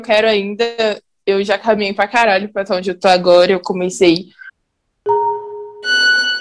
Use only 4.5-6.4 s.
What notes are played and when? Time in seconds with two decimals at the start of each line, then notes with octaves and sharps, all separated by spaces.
5.06 G#4 A#5
5.85 F#6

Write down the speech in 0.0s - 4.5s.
quero ainda, eu já caminhei pra caralho pra onde eu tô agora. Eu comecei